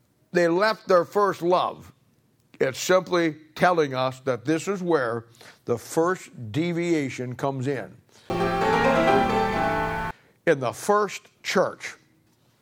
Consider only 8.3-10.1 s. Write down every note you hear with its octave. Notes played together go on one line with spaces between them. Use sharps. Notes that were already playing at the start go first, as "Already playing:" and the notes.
Already playing: A2 F3 C4 G4
G4
A2 E3 A#3 A4
A#3 A#4
C4 C5
E4 E5
A#2 G3 C4 G4 G5
A4 A5
G2 E3 A3